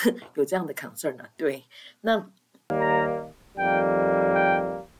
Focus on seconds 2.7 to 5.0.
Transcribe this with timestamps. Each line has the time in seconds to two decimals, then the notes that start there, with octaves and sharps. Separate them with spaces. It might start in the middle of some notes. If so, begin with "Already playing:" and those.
Already playing: D#2 D#3 G3 A#3
2.81 A#5
3.56 F2 D#3 G3 A#3 G5
4.34 G5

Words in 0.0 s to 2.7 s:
有这样的 concern 呢？对，那